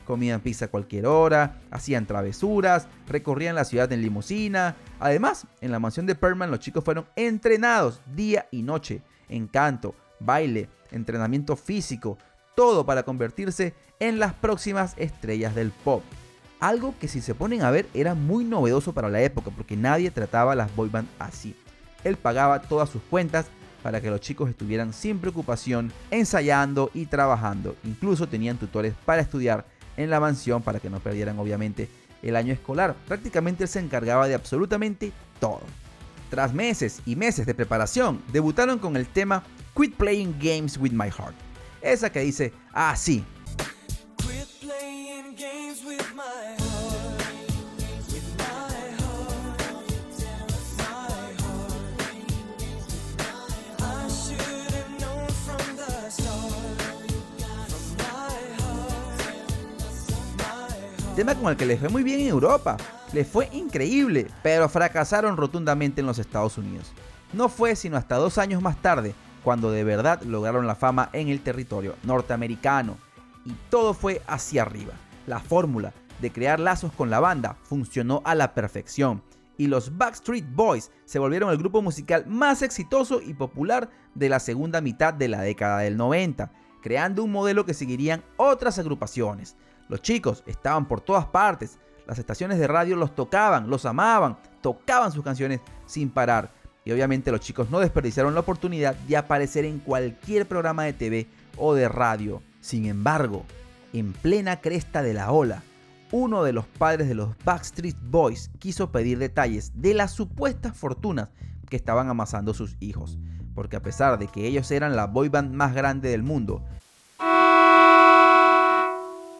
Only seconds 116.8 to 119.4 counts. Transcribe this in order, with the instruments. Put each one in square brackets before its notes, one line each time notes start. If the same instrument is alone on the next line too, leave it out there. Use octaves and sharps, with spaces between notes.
[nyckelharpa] E4 F#4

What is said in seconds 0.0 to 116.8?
Comían pizza a cualquier hora, hacían travesuras, recorrían la ciudad en limusina. Además, en la mansión de Perman los chicos fueron entrenados día y noche en canto, baile, entrenamiento físico, todo para convertirse en las próximas estrellas del pop. Algo que si se ponen a ver era muy novedoso para la época porque nadie trataba a las boyband así. Él pagaba todas sus cuentas para que los chicos estuvieran sin preocupación ensayando y trabajando. Incluso tenían tutores para estudiar en la mansión para que no perdieran obviamente el año escolar. Prácticamente él se encargaba de absolutamente todo. Tras meses y meses de preparación, debutaron con el tema Quit Playing Games with My Heart. Esa que dice. Ah, tema con el que les fue muy bien en Europa. Les fue increíble, pero fracasaron rotundamente en los Estados Unidos. No fue sino hasta dos años más tarde cuando de verdad lograron la fama en el territorio norteamericano. Y todo fue hacia arriba. La fórmula de crear lazos con la banda funcionó a la perfección y los Backstreet Boys se volvieron el grupo musical más exitoso y popular de la segunda mitad de la década del 90, creando un modelo que seguirían otras agrupaciones. Los chicos estaban por todas partes, las estaciones de radio los tocaban, los amaban, tocaban sus canciones sin parar. Y obviamente los chicos no desperdiciaron la oportunidad de aparecer en cualquier programa de TV o de radio. Sin embargo, en plena cresta de la ola, uno de los padres de los Backstreet Boys quiso pedir detalles de las supuestas fortunas que estaban amasando sus hijos, porque a pesar de que ellos eran la boy band más grande del mundo,